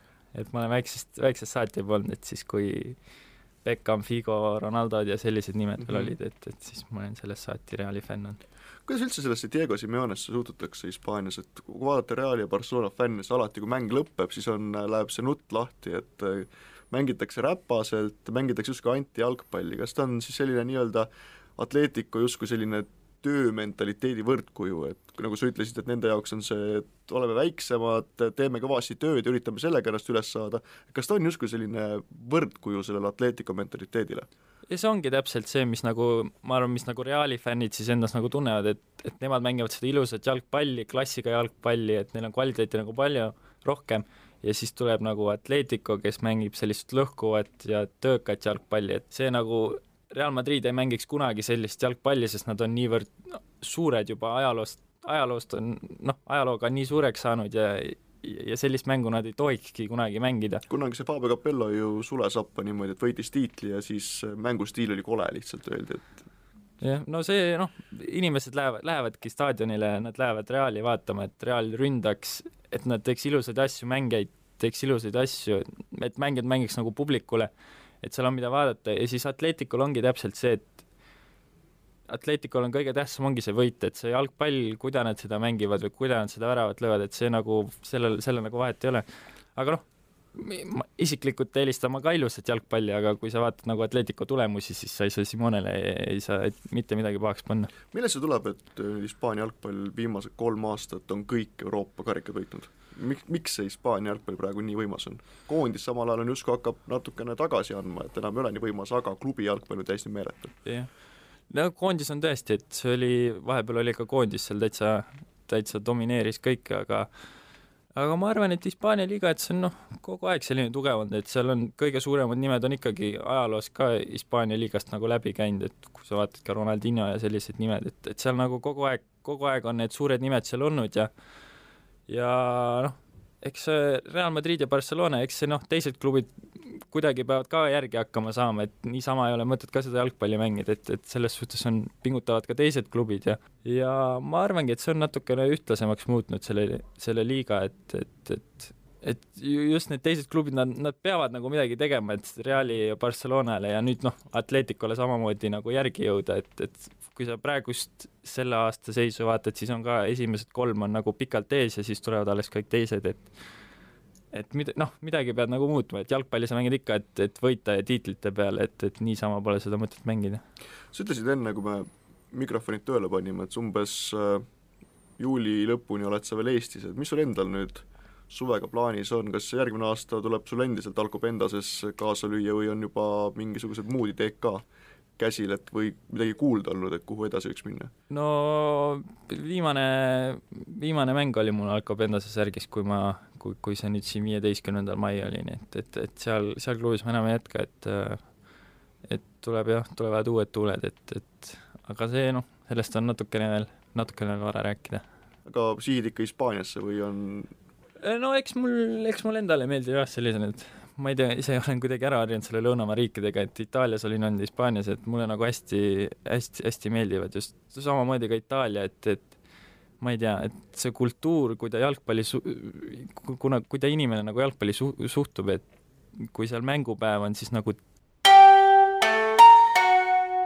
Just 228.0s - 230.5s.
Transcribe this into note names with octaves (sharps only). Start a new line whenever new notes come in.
G4
A3
A#5
F#4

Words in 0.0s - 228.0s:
et ma olen väiksest, väiksest saati juba olnud, et siis kui Beckham, Figo, Ronaldod ja sellised nimed veel mm -hmm. olid, et, et siis ma olen sellest saati Reali fänn olnud. kuidas üldse sellesse Diego Simeonesse suhtutakse Hispaanias, et kui vaadata Reali ja Barcelona fänne, siis alati, kui mäng lõpeb, siis on, läheb see nutt lahti, et äh, mängitakse räpaselt, mängitakse justkui antijalgpalli, kas ta on siis selline nii-öelda Atletico justkui selline töömentaliteedi võrdkuju, et nagu sa ütlesid, et nende jaoks on see, et oleme väiksemad, teeme kõvasti tööd ja üritame sellega ennast üles saada, kas ta on justkui selline võrdkuju sellele Atletico mentaliteedile? ja see ongi täpselt see, mis nagu, ma arvan, mis nagu Reali fännid siis endas nagu tunnevad, et, et nemad mängivad seda ilusat jalgpalli, klassiga jalgpalli, et neil on kvaliteeti nagu palju rohkem ja siis tuleb nagu Atletico, kes mängib sellist lõhkuvat ja töökat jalgpalli, et see nagu Real Madrid ei mängiks kunagi sellist jalgpalli, sest nad on niivõrd no, suured juba ajaloost, ajaloost on noh, ajalooga on nii suureks saanud ja ja sellist mängu nad ei tohikski kunagi mängida. kunagi see Fabio Capello ju sules appa niimoodi, et võitis tiitli ja siis mängustiil oli kole, lihtsalt öeldi, et jah, no see noh, inimesed lähevad, lähevadki staadionile, nad lähevad Reali vaatama, et Real ründaks, et nad teeks ilusaid asju, mängijaid teeks ilusaid asju, et mängijad mängiks nagu publikule et seal on, mida vaadata ja siis Atleticul ongi täpselt see, et Atleticul on kõige tähtsam ongi see võit, et see jalgpall, kuidas nad seda mängivad või kuidas nad seda väravat löövad, et see nagu, sellel, sellel nagu vahet ei ole. aga noh, ma isiklikult eelistan ma ka ilusat jalgpalli, aga kui sa vaatad nagu Atletico tulemusi, siis sa ei saa Simonele ei, saa mitte midagi pahaks panna. millest see tuleb, et Hispaania jalgpall viimased kolm aastat on kõik Euroopa karikad võitnud? Miks, miks see Hispaania jalgpall praegu nii võimas on? koondis samal ajal on justkui hakkab natukene tagasi andma, et enam ei ole nii võimas, aga klubi jalgpall on täiesti meeletu. jah, no koondis on tõesti, et see oli, vahepeal oli ka koondis seal täitsa, täitsa domineeris kõike, aga aga ma arvan, et Hispaania liiga, et see on noh, kogu aeg selline tugev olnud, et seal on kõige suuremad nimed on ikkagi ajaloos ka Hispaania liigast nagu läbi käinud, et kui sa vaatad ka Ronaldinho ja sellised nimed, et, et seal nagu kogu aeg, kogu aeg on need suured nimed seal olnud ja ja noh, eks Real Madrid ja Barcelona, eks see noh, teised klubid kuidagi peavad ka järgi hakkama saama, et niisama ei ole mõtet ka seda jalgpalli mängida, et, et selles suhtes on, pingutavad ka teised klubid ja ja ma arvangi, et see on natukene ühtlasemaks muutnud selle, selle liiga, et, et, et et just need teised klubid, nad, nad peavad nagu midagi tegema, et Reali ja Barcelonale ja nüüd noh, Atleticule samamoodi nagu järgi jõuda, et, et kui sa praegust selle aasta seisu vaatad, siis on ka esimesed kolm on nagu pikalt ees ja siis tulevad alles kõik teised, et et mida, noh, midagi pead nagu muutma, et jalgpalli sa mängid ikka, et, et võita ja tiitlite peale, et, et niisama pole seda mõtet mängida. sa ütlesid enne, kui me mikrofonid tööle panime, et umbes äh, juuli lõpuni oled sa veel Eestis, et mis sul endal nüüd suvega plaanis on, kas järgmine aasta tuleb sul endiselt Alcobendases kaasa lüüa või on juba mingisugused muud ideed ka? käsil, et või midagi kuulda olnud, et kuhu edasi võiks minna? no viimane, viimane mäng oli mul Alcobendase särgis, kui ma, kui, kui see nüüd siin viieteistkümnendal mai oli, nii et, et, et seal, seal klubis ma enam ei jätka, et et tuleb jah, tulevad uued tuuled, et, et aga see noh, sellest on natukene veel, natukene veel vara rääkida. aga sihid ikka Hispaaniasse või on no eks mul, eks mulle endale meeldib jah, sellised ma ei tea, ise olen kuidagi ära harjunud selle lõunamaa riikidega, et Itaalias olin olnud, Hispaanias, et mulle nagu hästi, hästi, hästi meeldivad just samamoodi ka Itaalia, et, et ma ei tea, et see kultuur, kui ta jalgpalli su-, kuna, kui ta inimene nagu jalgpalli su-, suhtub, et kui seal mängupäev on, siis nagu